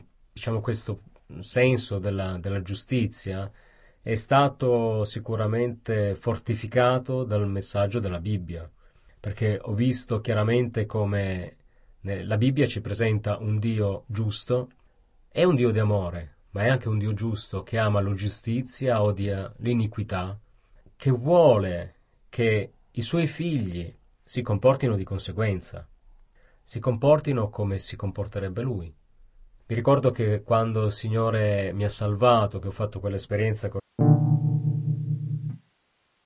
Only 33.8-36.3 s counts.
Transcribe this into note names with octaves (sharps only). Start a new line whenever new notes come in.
A#2 D3 D#3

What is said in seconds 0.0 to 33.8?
diciamo, questo senso della, della giustizia è stato sicuramente fortificato dal messaggio della Bibbia, perché ho visto chiaramente come la Bibbia ci presenta un Dio giusto, è un Dio di amore, ma è anche un Dio giusto che ama la giustizia, odia l'iniquità, che vuole che i suoi figli si comportino di conseguenza, si comportino come si comporterebbe lui. Mi ricordo che quando il Signore mi ha salvato, che ho fatto quell'esperienza che ho